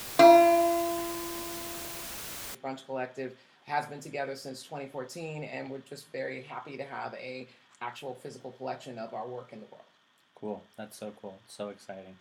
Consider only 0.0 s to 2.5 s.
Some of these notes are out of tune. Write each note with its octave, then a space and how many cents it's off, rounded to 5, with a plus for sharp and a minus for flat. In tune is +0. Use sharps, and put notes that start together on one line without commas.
F4 -45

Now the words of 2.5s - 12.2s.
Brunch Collective, has been together since 2014, and we're just very happy to have a actual physical collection of our work in the world. Cool. That's so cool. So exciting.